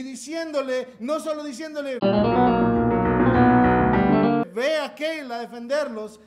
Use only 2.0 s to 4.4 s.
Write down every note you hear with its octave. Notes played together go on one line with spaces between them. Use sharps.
A#2 G3
B1 G#3
A#3
F#3 B3
B1 A#3
A#2
B1
F#3
B1
A#2
C4
B1 B3
F#3
B1
D2
G3
D3 A3
A#3